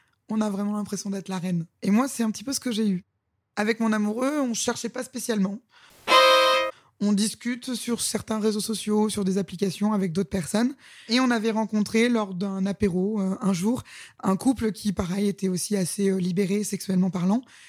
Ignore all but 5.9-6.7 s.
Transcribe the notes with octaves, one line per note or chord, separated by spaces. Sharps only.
E4 C5 D#5